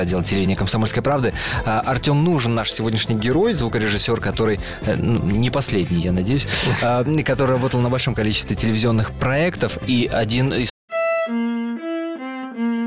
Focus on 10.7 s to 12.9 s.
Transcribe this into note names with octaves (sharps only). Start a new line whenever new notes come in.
E5
A#3
E4
C4
A#3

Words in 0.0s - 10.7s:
отдела телевидения «Комсомольской правды». А, Артем Нужен, наш сегодняшний герой, звукорежиссер, который, э, ну, не последний, я надеюсь, а, который работал на большом количестве телевизионных проектов. И один из